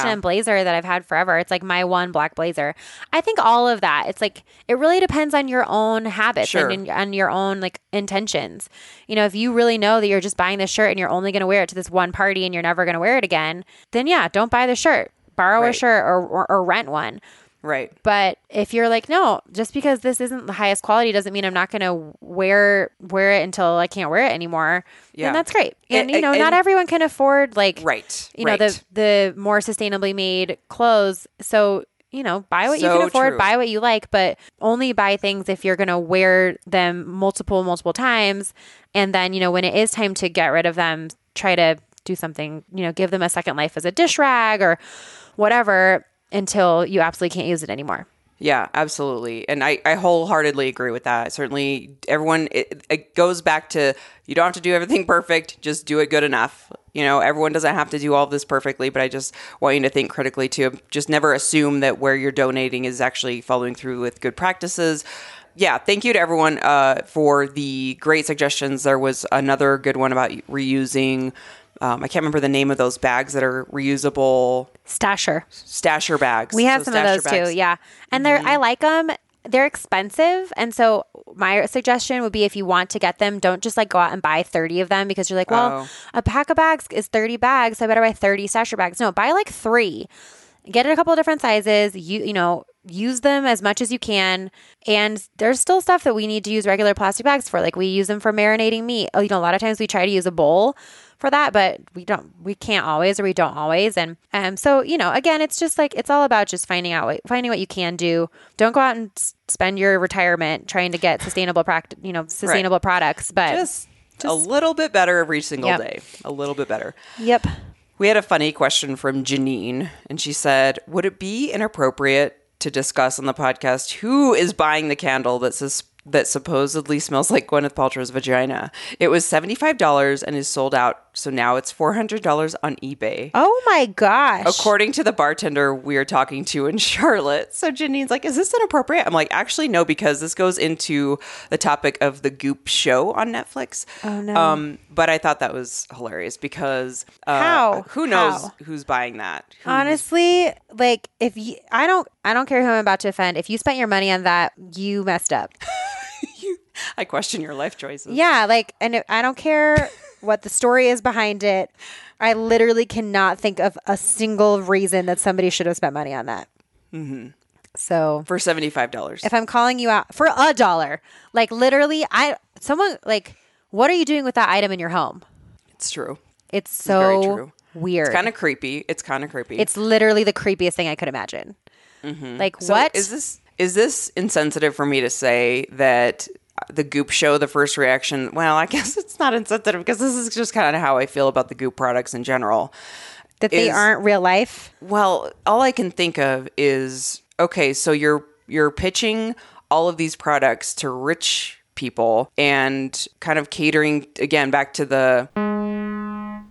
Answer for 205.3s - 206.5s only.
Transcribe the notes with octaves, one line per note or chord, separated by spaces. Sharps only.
G#3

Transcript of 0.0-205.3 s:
H&M blazer that I've had forever. It's like my one black blazer. I think all of that. It's like it really depends on your own habits Sure. and in, on your own like intentions. You know, if you really know that you're just buying this shirt and you're only going to wear it to this one party and you're never going to wear it again, then yeah, don't buy the shirt. Borrow a shirt or, or, or rent one. Right. But if you're like, no, just because this isn't the highest quality doesn't mean I'm not going to wear wear it until I can't wear it anymore. Yeah. that's great. And, And- you know, and- not everyone can afford like Right. you know the the more sustainably made clothes. So you know, buy what you can afford, true. buy what you like, but only buy things if you're going to wear them multiple multiple times. And then you know when it is time to get rid of them, try to do something. You know, give them a second life as a dish rag or whatever until you absolutely can't use it anymore. Yeah, absolutely. And I, I wholeheartedly agree with that. Certainly, everyone, it, it goes back to you don't have to do everything perfect, just do it good enough. You know, everyone doesn't have to do all this perfectly, but I just want you to think critically too. Just never assume that where you're donating is actually following through with good practices. Yeah, thank you to everyone uh, for the great suggestions. There was another good one about reusing. Um, I can't remember the name of those bags that are reusable Stasher. stasher bags. We have So some of those bags. too. Yeah. And they're mm-hmm. I like them. They're expensive. And so my suggestion would be if you want to get them, don't just like go out and buy 30 of them because you're like, well, Oh. a pack of bags is 30 bags, so I better buy 30 stasher bags. No, buy like 3. Get it a couple of different sizes. You you know, use them as much as you can. And there's still stuff that we need to use regular plastic bags for. Like we use them for marinating meat. Oh, you know, a lot of times we try to use a bowl for that, but we don't we can't always or we don't always. And um so, you know, again, it's just like it's all about just finding out what finding what you can do. Don't go out and spend your retirement trying to get sustainable practice, you know, sustainable products, but just, a little bit better every single Yep. day. A little bit better. yep. We had a funny question from Janine, and she said, Would it be inappropriate to discuss on the podcast who is buying the candle that says that supposedly smells like Gwyneth Paltrow's vagina? It was $75 and is sold out, so now it's $400 on eBay. Oh my gosh. According to the bartender we are talking to in Charlotte. So Janine's like, is this inappropriate? I'm like, actually, no, because this goes into the topic of the Goop show on Netflix. Oh, no. Um, but I thought that was hilarious because uh, How? who knows How? who's buying that? Who- Honestly, like if you, I don't, I don't care who I'm about to offend. If you spent your money on that, you messed up. I question your life choices. Yeah, like, and it, I don't care what the story is behind it. I literally cannot think of a single reason that somebody should have spent money on that. Mm-hmm. So For $75. if I'm calling you out for a dollar, like literally, I someone like, what are you doing with that item in your home? it's true. It's very so true. weird. It's kind of creepy. It's kind of creepy. It's literally the creepiest thing I could imagine. Like So what? is this is this insensitive for me to say that the Goop show, the first reaction? Well, I guess it's not insensitive because this is just kind of how I feel about the Goop products in general. that they is- aren't real life? Well, all I can think of is okay, so you're you're pitching all of these products to rich people and kind of catering again back to the,